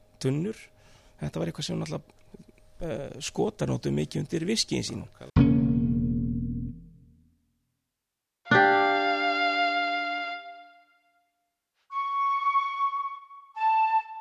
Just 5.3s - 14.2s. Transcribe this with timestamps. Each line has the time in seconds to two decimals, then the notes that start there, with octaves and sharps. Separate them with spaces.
5.36 E1 C#3 A#3 C#4
8.51 D4 G4 F5
11.91 C#6
13.56 A5